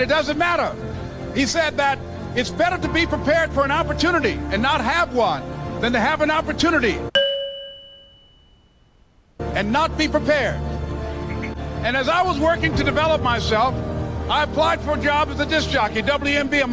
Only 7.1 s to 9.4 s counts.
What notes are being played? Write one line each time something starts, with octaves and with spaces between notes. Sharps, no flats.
C#5 F#7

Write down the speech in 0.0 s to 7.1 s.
it doesn't matter. He said that it's better to be prepared for an opportunity and not have one than to have an opportunity